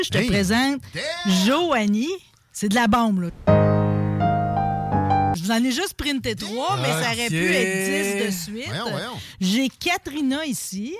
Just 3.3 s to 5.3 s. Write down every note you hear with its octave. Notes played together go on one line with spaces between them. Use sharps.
G#2 D#3 D#5
G#2 D#3 F5
G5
G2 D3 G#5
G5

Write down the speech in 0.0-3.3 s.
Je te Hey, présente Joanie. C'est de la bombe, là.